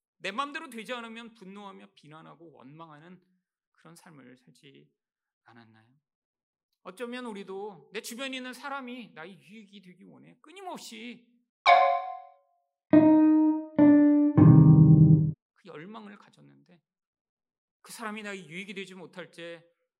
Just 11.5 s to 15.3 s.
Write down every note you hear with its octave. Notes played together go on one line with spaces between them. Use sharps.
C#5 F5 F#5 C6
D#4
D4
E2 G2 C3 D#3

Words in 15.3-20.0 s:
그 열망을 가졌는데 그 사람이 나의 유익이 되지 못할 때